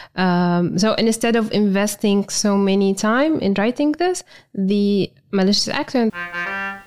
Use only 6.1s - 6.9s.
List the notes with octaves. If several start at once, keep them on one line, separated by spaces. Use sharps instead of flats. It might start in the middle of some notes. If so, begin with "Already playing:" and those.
F3
F3
G3